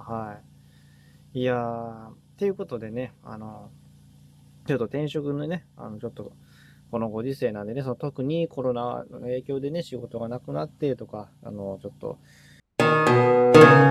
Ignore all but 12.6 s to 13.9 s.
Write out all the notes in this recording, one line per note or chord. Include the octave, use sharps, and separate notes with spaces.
D#3
B2
D#3
C#3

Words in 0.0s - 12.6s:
はい。いやー、っていうことでね、あの、ちょっと転職のね、あの、ちょっと、このご時世なんでね、その特にコロナの影響でね、仕事がなくなってとか、あの、ちょっと、